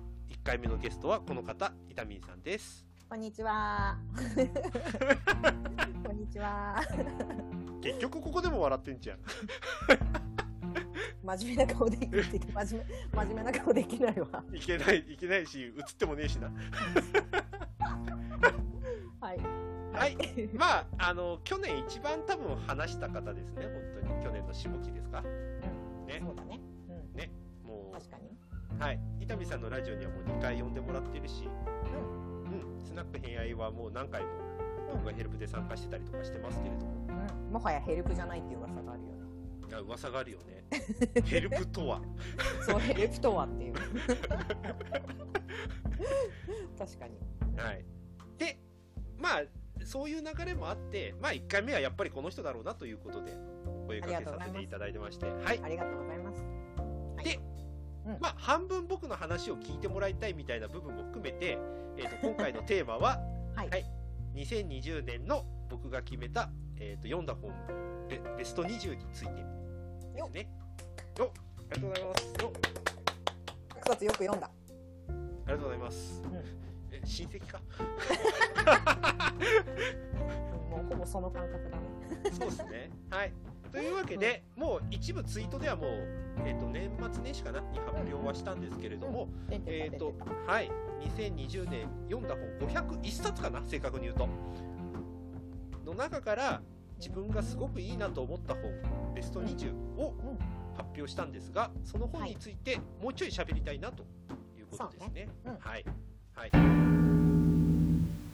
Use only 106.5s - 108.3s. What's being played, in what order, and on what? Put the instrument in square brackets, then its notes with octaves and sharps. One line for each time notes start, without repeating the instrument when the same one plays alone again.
[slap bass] G#1 E2 A#3 D4